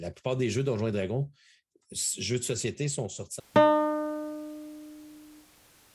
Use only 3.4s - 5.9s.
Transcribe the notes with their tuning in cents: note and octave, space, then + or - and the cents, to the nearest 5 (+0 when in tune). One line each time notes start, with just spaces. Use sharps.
D#4 -45